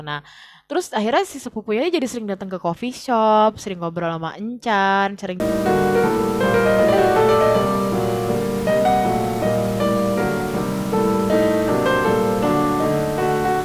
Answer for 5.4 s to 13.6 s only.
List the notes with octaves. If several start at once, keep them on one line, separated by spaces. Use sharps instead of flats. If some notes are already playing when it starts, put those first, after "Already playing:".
Already playing: A2 G3 A#3 D#4
D3 G3 A#3 F#4
A#4
A2 G3 A#3 A4
A#2 G3 A#3 C5
A#4
D#5
A2 F#3 A3 D#5
D5
G4
F#4
A#2 A3 A4
D5
D#5
C3 G3 A#3 D5
A#2 F#3 A#3
D3 G3 A#3
C3 G3 A#3 D#5
F#5
A#2 F#3 A3
A#2 G3 A#3 D#5
A2 G3 A#3 D5
D3 F#3 A#3 A#4
C3 D#3 G3
A2 G3 A#3 A4
A2 A3 D#4
C3 F#3 A#3 D4
C5
A#2 G3 A#3 A4
D3 F#3 A#3 D4
D3 A3 D#4
D3 A3 F#4
F#4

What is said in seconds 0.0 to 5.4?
Nah terus akhirnya si sepupunya jadi sering datang ke coffee shop sering ngobrol sama Encan sering